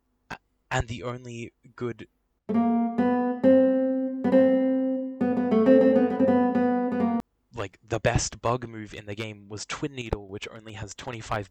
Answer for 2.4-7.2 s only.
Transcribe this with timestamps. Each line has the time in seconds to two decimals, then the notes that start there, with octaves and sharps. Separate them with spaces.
2.49 A3
2.54 A#3
2.98 B3
3.44 C4
4.24 B3
4.32 C4
5.21 B3
5.37 B3
5.51 A3
5.66 C4
5.81 C4
5.96 B3
6.10 B3
6.20 C4
6.28 B3
6.55 B3
6.92 B3
7.00 A#3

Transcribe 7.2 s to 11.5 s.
like, the best bug move in the game was Twin Needle, which only has 25